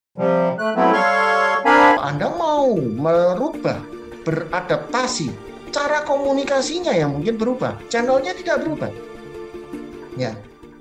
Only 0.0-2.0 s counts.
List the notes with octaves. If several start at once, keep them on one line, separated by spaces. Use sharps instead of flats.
C3 F3 G3
A3 F#6
F#3 A3 B3 C4 E4
G3 A4 C#5 F5 C6 C#6
C4 D4 A#4 F5 G#5 B5